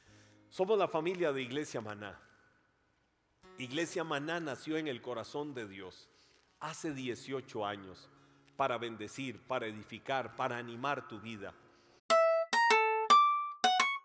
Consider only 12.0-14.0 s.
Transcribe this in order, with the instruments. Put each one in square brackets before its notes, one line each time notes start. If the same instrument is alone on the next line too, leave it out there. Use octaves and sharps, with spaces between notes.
[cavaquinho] E5
A#5
A4
D6
F#5
C#6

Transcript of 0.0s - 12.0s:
Somos la familia de Iglesia Maná. Iglesia Maná nació en el corazón de Dios hace 18 años para bendecir, para edificar, para animar tu vida,